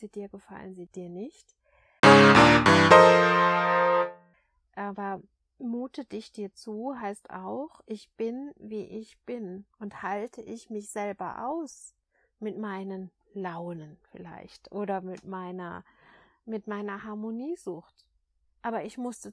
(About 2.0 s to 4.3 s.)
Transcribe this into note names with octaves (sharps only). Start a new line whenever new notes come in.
G#2 C#3 G#3 G#4 C#5
D#2 A#2 A#3 D4
G2 E3
F3 A4 A#4 C5 D#5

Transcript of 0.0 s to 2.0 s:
sie dir, gefallen sie dir nicht.